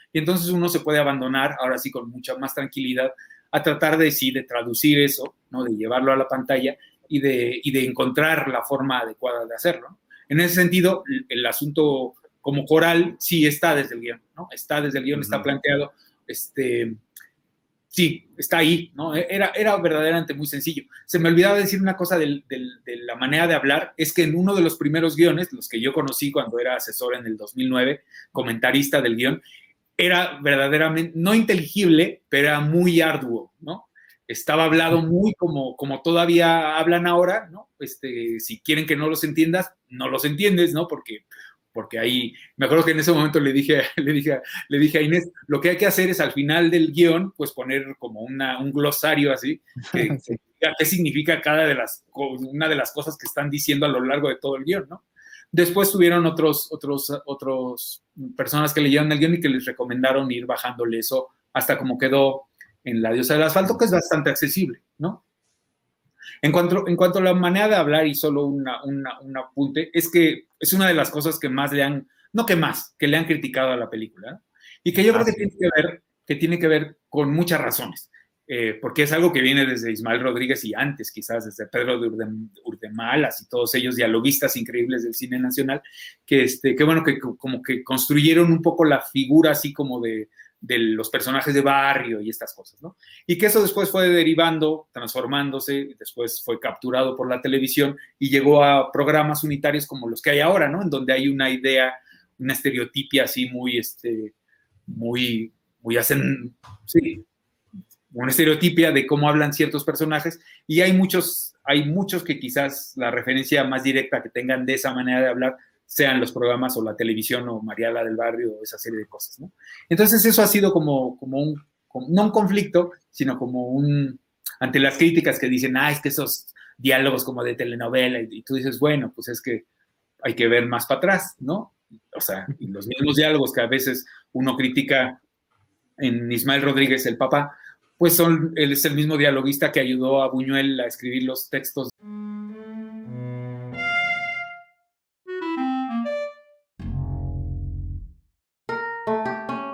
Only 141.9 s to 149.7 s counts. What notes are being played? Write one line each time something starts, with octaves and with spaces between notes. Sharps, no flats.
G#3
A3
B2
F5
F#4
E4
C4
A#3
D5
F1 C#2
A#4
A3
G4
C#4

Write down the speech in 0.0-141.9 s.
Y entonces uno se puede abandonar, ahora sí con mucha más tranquilidad, a tratar de sí, de traducir eso, ¿no? De llevarlo a la pantalla y de, y de encontrar la forma adecuada de hacerlo. En ese sentido, el asunto como coral sí está desde el guion, ¿no? Está desde el guion, está planteado, este, sí, está ahí, ¿no? Era, era verdaderamente muy sencillo. Se me olvidaba decir una cosa de la manera de hablar, es que en uno de los primeros guiones, los que yo conocí cuando era asesor en el 2009, comentarista del guion, era verdaderamente, no inteligible, pero era muy arduo, ¿no? Estaba hablado muy como, como todavía hablan ahora, ¿no? Este, si quieren que no los entiendas, no los entiendes, ¿no? Porque porque ahí, me acuerdo que en ese momento le dije, le dije, le dije a Inés, lo que hay que hacer es al final del guion, pues poner como una, un glosario así, que, qué significa cada de las, una de las cosas que están diciendo a lo largo de todo el guion, ¿no? Después tuvieron otros, otros, otros personas que leyeron el guion y que les recomendaron ir bajándole eso hasta como quedó en La diosa del asfalto, que es bastante accesible, ¿no? En cuanto, en cuanto a la manera de hablar y solo una, un apunte, es que es una de las cosas que más le han, no que más, que le han criticado a la película. Y que yo creo que tiene que ver, que tiene que ver con muchas razones. Eh, porque es algo que viene desde Ismael Rodríguez y antes, quizás desde Pedro de Urdemalas y todos ellos dialoguistas increíbles del cine nacional, que, este, que bueno, que como que construyeron un poco la figura así como de, de los personajes de barrio y estas cosas, ¿no? Y que eso después fue derivando, transformándose, después fue capturado por la televisión y llegó a programas unitarios como los que hay ahora, ¿no? En donde hay una idea, una estereotipia así muy, este, muy, muy hacen, sí, una estereotipia de cómo hablan ciertos personajes y hay muchos, hay muchos que quizás la referencia más directa que tengan de esa manera de hablar sean los programas o la televisión o Mariala del Barrio o esa serie de cosas, ¿no? Entonces eso ha sido como, como un, no un conflicto, sino como un, ante las críticas que dicen, ah, es que esos diálogos como de telenovela, y, tú dices, bueno, pues es que hay que ver más para atrás, ¿no? O sea, los mismos diálogos que a veces uno critica en Ismael Rodríguez, el papá, pues son, él es el mismo dialoguista que ayudó a Buñuel a escribir los textos